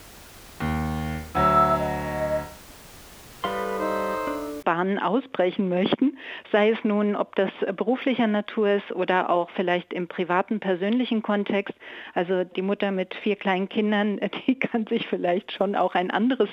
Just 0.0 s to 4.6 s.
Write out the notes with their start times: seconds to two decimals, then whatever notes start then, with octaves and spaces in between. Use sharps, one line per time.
0.60 D#2
1.35 D2 F#3 E5 E6
1.78 D#5
3.44 A2 G3 B4 F5 C6
3.79 D#4 C5 E6
4.27 D4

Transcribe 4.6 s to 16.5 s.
Bahnen ausbrechen möchten, sei es nun, ob das beruflicher Natur ist oder auch vielleicht im privaten, persönlichen Kontext. Also die Mutter mit vier kleinen Kindern, die kann sich vielleicht schon auch ein anderes